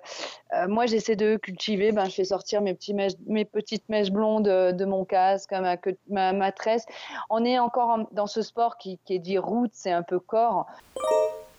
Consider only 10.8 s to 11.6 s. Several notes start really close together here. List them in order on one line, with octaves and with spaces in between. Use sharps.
C5 D6 D#5 A#5 A4